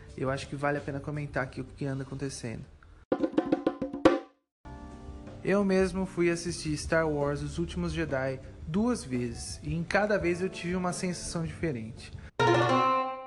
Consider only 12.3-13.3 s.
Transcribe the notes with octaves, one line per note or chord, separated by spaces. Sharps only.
A#4
F4
D4
F#4
C4